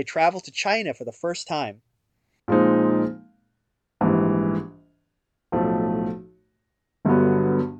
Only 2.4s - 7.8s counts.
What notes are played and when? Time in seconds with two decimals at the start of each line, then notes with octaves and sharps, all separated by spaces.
2.48 A#2 F3 G#3 C4 D#4
4.01 A#1 G#2 E3 G3
5.52 B1 A2 F3 A3
7.05 G1 G2 D3 F#3 B3